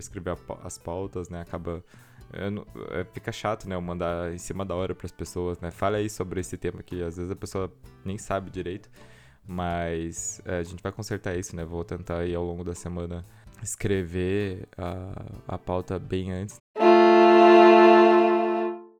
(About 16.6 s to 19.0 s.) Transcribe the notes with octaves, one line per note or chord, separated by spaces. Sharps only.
A3 F4